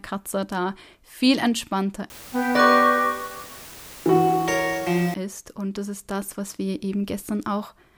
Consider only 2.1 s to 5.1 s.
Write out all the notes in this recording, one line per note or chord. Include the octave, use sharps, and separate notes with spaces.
B3 B4 G5
G4 B4 D5 C#6 D6 F#6 A#6
E3 F#4
A#4 C#5
F3